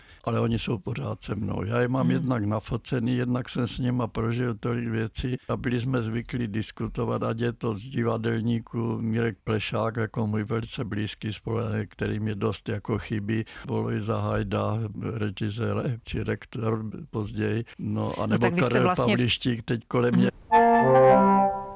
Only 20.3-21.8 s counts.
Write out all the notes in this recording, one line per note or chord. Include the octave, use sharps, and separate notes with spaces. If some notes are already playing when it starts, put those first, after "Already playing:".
A#3 A5
A5
C3
G5
G3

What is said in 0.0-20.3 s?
ale oni jsou pořád se mnou. Já je mám hmm. jednak nafocený, jednak jsem s nima prožil tolik věcí a byli jsme zvyklí diskutovat, ať je to z divadelníku Mirek Plešák, jako můj velice blízký spolenek, který mě dost jako chybí, Boloj Zahajda, režisér, či rektor později, no a nebo no, Karel vlastně... Pavlištík teď kolem mě.